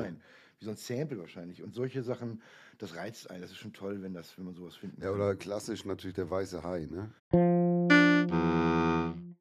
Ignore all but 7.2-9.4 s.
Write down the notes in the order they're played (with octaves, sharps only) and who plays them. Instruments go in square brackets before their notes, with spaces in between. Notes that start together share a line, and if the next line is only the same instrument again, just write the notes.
[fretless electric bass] F3
[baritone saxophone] D4
E2